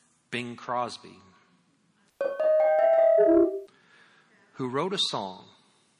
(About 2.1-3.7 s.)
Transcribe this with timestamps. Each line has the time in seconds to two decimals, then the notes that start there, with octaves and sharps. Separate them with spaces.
2.21 C#5
2.40 D#5
2.60 G5
2.79 E5
2.93 E5
2.98 D#5
3.18 G#4
3.27 E4
3.37 G4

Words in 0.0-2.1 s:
Bing Crosby